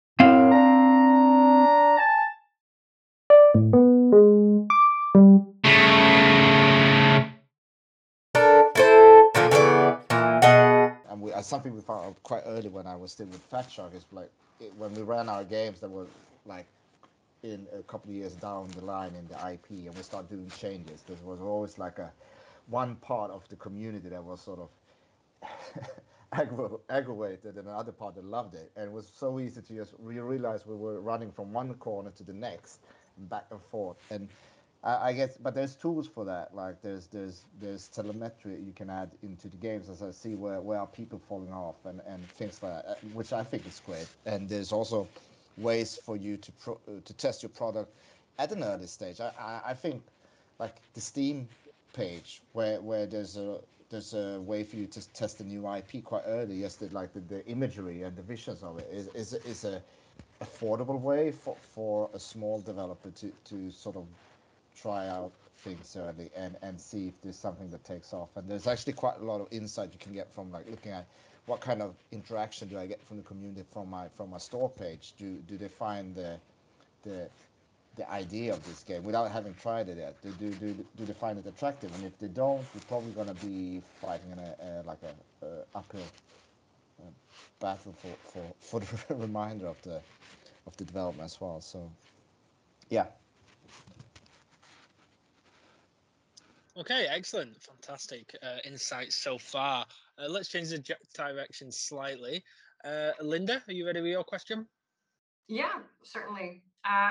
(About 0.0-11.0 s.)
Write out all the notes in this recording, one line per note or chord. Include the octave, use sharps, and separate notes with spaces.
F#2 A2 C4 F5
D4 A#5
G#5 A5
D5
A2
B3
G#3
D6
G3
C#3 A3
D4 A4 A#4
E4 A4 C5
A#2 D3 F3 A#3
C#3 E3 B3 D5
A#2 E3
B2 G#4 D#5 F#5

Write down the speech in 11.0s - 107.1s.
and we, uh, something we found out quite early when I was still with Fatshark is like it, when we ran our games that were like in a couple of years down the line in the IP, and we start doing changes. There was always like a one part of the community that was sort of aggravated and another part that loved it. And it was so easy to just we realize we were running from one corner to the next, back and forth. And I, I guess, but there's tools for that. Like there's there's there's telemetry you can add into the games as I see where where are people falling off and and things like that, uh, which I think is great. And there's also ways for you to pro, uh, to test your product at an early stage. I, I, I think like the Steam page where where there's a there's a way for you to test a new IP quite early. Yes, the, like the, the imagery and the visions of it is is, is a affordable way for, for a small developer to, to sort of try out things early and, and see if there's something that takes off. And there's actually quite a lot of insight you can get from like looking at what kind of interaction do I get from the community from my from my store page. Do do they find the the the idea of this game without having tried it yet. Do, do, do, do they find it attractive? And if they don't, you're probably going to be fighting in a, a like a, a uphill uh, battle for, for, for the reminder of the of the development as well. So, yeah. Okay, excellent, fantastic uh, insights so far. Uh, let's change the direction slightly. Uh, Linda, are you ready with your question? Yeah, certainly.